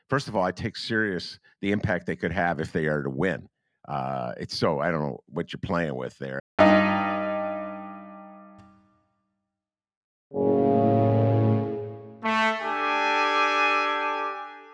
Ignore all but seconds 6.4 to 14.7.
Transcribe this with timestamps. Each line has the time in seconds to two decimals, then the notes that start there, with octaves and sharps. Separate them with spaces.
6.59 G2 D#4
10.34 F#1 A2 C#3
12.23 A3
12.62 D4 G4 A4 G#5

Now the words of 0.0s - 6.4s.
First of all, I take serious the impact they could have if they are to win. Uh, it's so I don't know what you're playing with there.